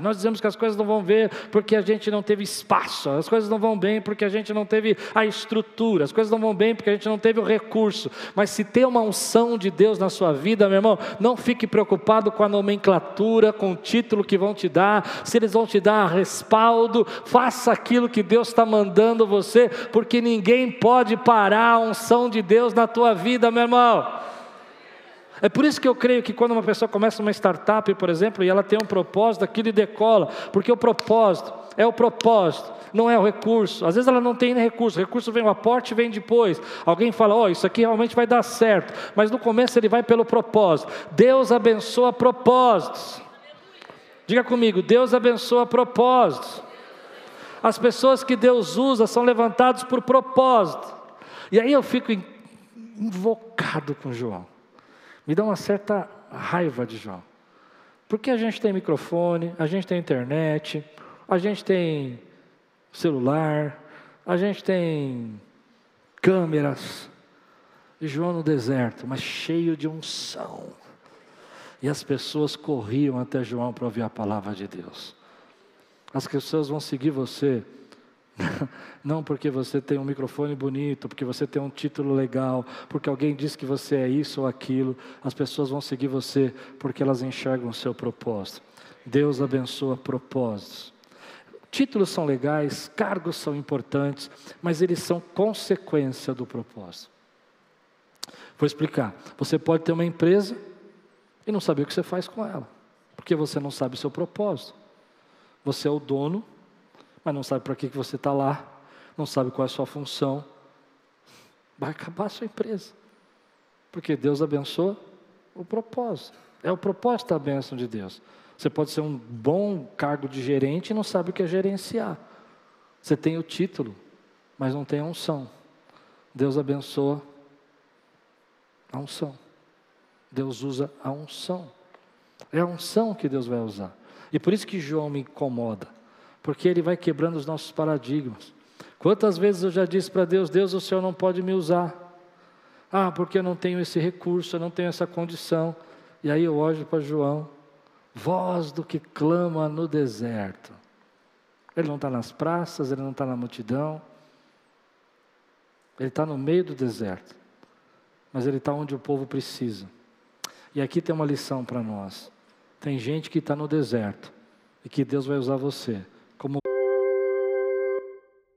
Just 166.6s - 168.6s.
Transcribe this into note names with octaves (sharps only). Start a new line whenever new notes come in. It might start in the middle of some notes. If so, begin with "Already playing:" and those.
G4 C5